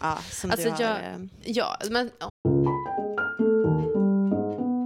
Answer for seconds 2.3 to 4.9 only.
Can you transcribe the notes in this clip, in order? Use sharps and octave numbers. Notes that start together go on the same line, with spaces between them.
C#2
B5
G5
G#3
F6
A3
D#2
A4
G3
G#2
B3